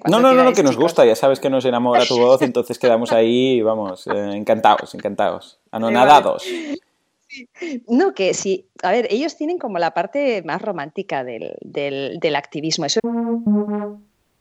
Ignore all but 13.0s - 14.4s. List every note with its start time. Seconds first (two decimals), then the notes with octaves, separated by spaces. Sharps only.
13.04 A#3
13.46 G#3
13.68 G#3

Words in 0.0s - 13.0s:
No, no, no, que nos gusta, ya sabes que nos enamora tu voz, entonces quedamos ahí, vamos, eh, encantados, encantados, anonadados. No, que sí, a ver, ellos tienen como la parte más romántica del, activismo, eso